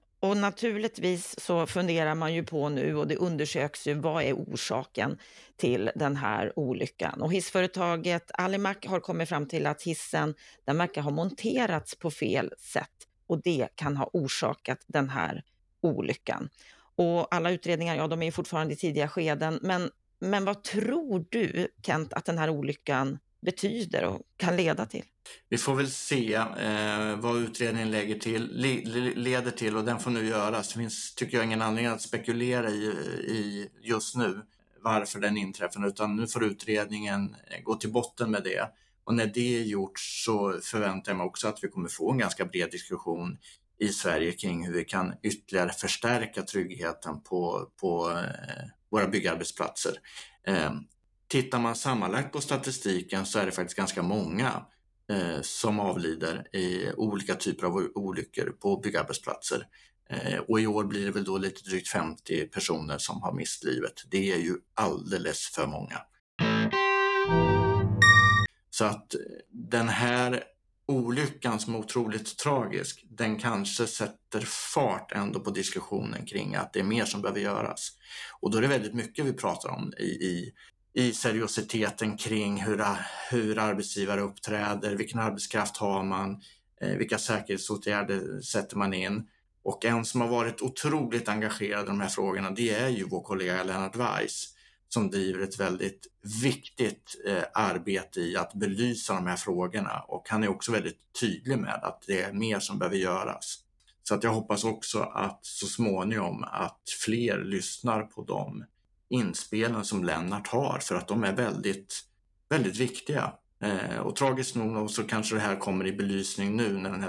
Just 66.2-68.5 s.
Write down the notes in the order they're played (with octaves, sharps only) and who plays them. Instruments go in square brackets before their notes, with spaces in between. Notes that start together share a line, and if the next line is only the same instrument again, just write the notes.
[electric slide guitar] E3 A3
[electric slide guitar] G4 [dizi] C6
[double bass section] G1 A2 E3 [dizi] A#5
[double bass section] A1 G2
[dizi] D6 [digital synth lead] A#6